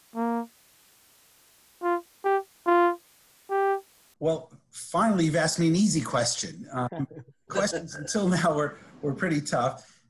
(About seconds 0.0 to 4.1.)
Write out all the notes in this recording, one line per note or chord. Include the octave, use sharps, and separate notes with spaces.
A#3
F4
G4
F4
G4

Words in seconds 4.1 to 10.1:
Well, finally, you've asked me an easy question. Um, questions until now were, were pretty tough.